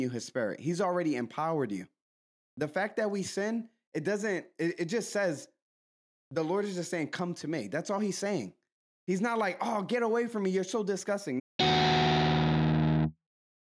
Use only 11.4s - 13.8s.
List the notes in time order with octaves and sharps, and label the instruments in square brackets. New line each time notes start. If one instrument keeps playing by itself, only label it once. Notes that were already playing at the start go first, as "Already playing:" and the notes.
[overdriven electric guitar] D#2 F#4